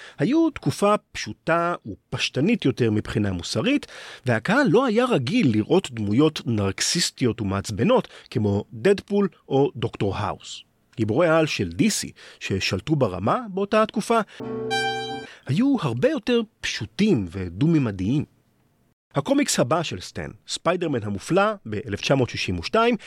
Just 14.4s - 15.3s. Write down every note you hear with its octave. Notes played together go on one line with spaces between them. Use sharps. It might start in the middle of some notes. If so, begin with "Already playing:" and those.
Already playing: C#2 B2 A3 D4 A4
G5
C#3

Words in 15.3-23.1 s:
היו הרבה יותר פשוטים ודו-ממדיים. הקומיקס הבא של סטן, ספיידרמן המופלא ב-1962,